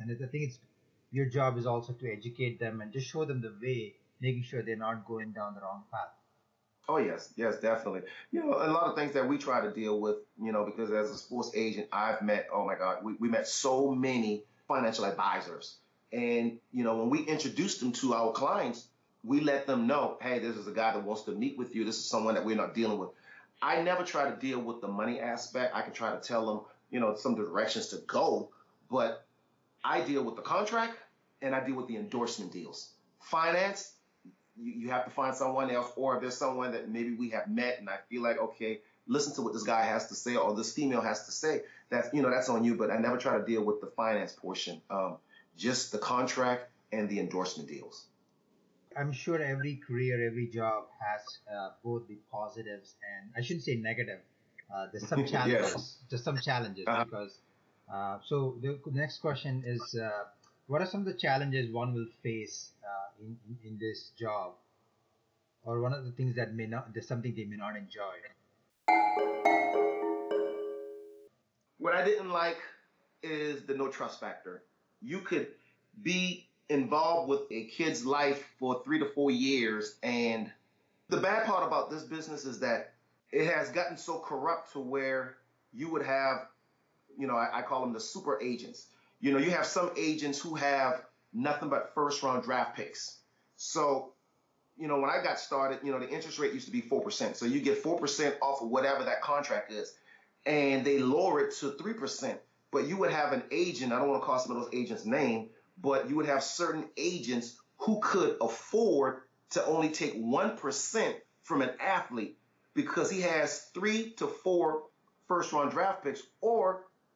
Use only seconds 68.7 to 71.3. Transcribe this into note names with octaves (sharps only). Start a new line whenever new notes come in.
E4 F#5 G#5
G#4 C#5
E4 F5 G5
G#4 C#5
E4
G#4 C#5